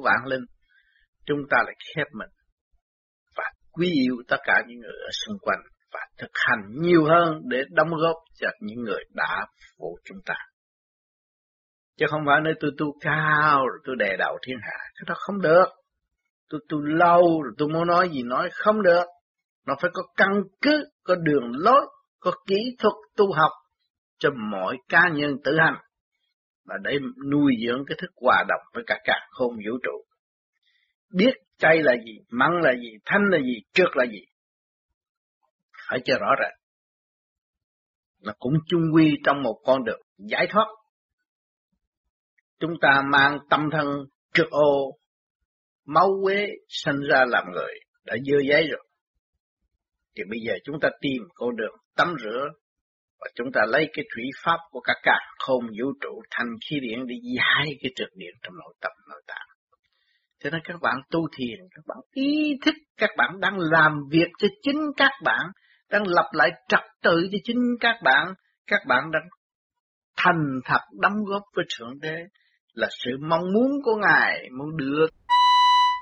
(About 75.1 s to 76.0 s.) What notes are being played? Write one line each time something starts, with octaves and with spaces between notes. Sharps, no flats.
B5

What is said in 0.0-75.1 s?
vạn linh, chúng ta lại khép mình và quý yêu tất cả những người ở xung quanh và thực hành nhiều hơn để đóng góp cho những người đã phụ chúng ta. Chứ không phải nơi tôi tu cao rồi tôi đè đầu thiên hạ, cái đó không được. Tôi tu lâu rồi tôi muốn nói gì nói không được. Nó phải có căn cứ, có đường lối, có kỹ thuật tu học cho mọi cá nhân tự hành và để nuôi dưỡng cái thức hòa đồng với cả cả khôn vũ trụ. Biết chay là gì, mặn là gì, thanh là gì, trước là gì. Phải cho rõ ràng. Nó cũng chung quy trong một con đường giải thoát. Chúng ta mang tâm thân trước ô, máu quế sinh ra làm người đã dơ giấy rồi. Thì bây giờ chúng ta tìm con đường tắm rửa và chúng ta lấy cái thủy pháp của cả cả không vũ trụ thành khí điện để giải cái trực điện trong nội tâm nội tạng. Cho nên các bạn tu thiền, các bạn ý thức các bạn đang làm việc cho chính các bạn, đang lập lại trật tự cho chính các bạn, các bạn đang thành thật đóng góp với Thượng Đế là sự mong muốn của Ngài muốn đưa